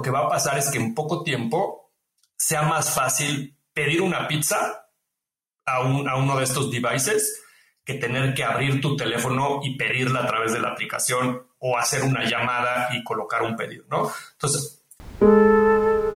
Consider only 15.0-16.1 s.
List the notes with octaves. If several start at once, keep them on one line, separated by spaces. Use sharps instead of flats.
G#3 A4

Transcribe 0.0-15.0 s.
que va a pasar es que en poco tiempo sea más fácil pedir una pizza a, uno de estos devices que tener que abrir tu teléfono y pedirla a través de la aplicación o hacer una llamada y colocar un pedido, ¿no? Entonces,